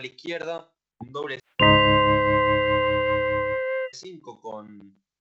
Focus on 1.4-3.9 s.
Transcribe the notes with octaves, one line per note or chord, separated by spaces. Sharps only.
C#2 G#2 D#4 C5 C6 B6 F7